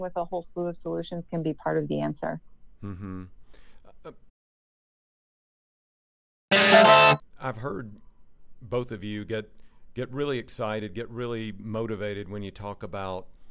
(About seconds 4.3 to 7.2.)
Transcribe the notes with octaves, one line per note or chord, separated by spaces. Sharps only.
G3 G#3
A4 E5 F5
D2 A4 C5 D#5 E5